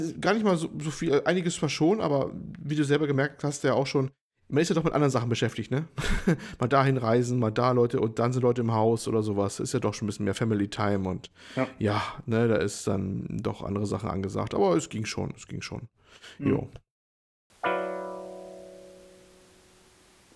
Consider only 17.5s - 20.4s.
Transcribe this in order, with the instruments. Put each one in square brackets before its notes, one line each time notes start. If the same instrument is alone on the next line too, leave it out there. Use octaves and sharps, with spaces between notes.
[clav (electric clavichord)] F#3 E4 B4 D5 F5